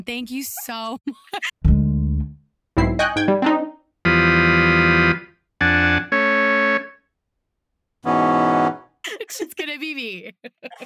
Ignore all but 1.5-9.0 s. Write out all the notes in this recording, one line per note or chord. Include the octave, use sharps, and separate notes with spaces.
D2 G#3
B1 G#2 C4 E4 C7
D#5 G5 G#5 C#6 F#6 G6
G#2 G5 G#6
G3
C4 D4 D#4
E2 F3 G3 F4 B5 D#6
F2 D4 F#5 G#5 A5
A3 C#4 C#5
G#2 B2 E3 B3 C#4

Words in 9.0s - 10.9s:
It's gonna be me.